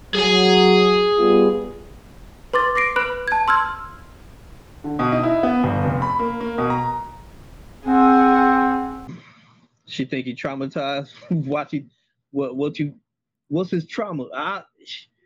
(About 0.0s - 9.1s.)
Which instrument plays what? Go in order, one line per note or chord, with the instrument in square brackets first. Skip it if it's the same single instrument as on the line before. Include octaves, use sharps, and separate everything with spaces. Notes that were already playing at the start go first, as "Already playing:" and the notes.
[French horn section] F#3 [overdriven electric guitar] G#4 G#5
[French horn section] G3 B3 F4
[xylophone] B4 C6 D6 A6
D6 A#6 C7 D7
B4 B5 F#6 D7
A5 G#6
C6 E6 F6 G#6
[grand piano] D3
B2
D#4
E4
B3
G1
F1
B5
A#3
A#3
B2
A#5
[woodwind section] C4 [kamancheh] G#4 F#5